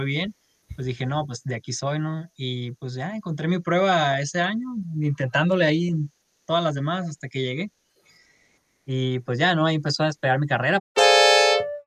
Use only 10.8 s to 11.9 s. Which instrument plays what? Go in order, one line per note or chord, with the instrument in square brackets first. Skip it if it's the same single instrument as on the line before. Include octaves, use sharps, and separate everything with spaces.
[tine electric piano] G#4 C5 F5 [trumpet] A4 [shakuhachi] D5 [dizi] G#5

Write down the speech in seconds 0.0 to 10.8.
bien, pues dije, no, pues de aquí soy, ¿no? Y pues ya encontré mi prueba ese año, intentándole ahí todas las demás hasta que llegué. Y pues ya, ¿no? Ahí empezó a despegar mi carrera,